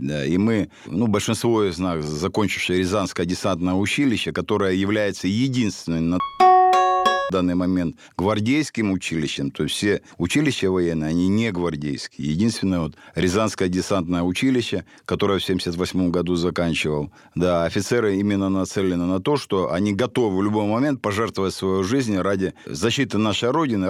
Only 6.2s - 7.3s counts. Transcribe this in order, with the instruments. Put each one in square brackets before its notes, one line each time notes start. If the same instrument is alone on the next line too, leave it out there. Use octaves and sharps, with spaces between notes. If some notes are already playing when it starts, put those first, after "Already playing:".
Already playing: [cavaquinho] C#6
F#4
C#5
C#5